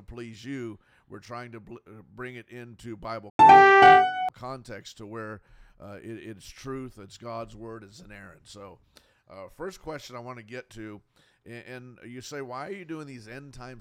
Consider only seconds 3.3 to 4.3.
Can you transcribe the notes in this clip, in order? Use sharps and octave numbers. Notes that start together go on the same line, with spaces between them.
A5
G4 G5
F#5